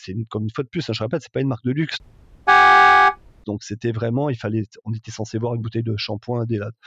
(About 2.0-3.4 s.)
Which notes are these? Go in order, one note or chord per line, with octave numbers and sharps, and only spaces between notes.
G4 F#5 G#5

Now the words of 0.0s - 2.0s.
C'est comme une fois de plus, hein, je répète, c'est pas une marque de luxe,